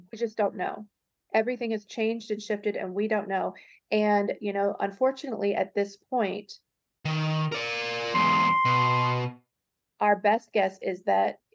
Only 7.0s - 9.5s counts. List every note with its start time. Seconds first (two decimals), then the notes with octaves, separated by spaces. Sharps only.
7.05 D#3
7.52 A#4 D5
8.15 E2 G#2 C6
8.66 B2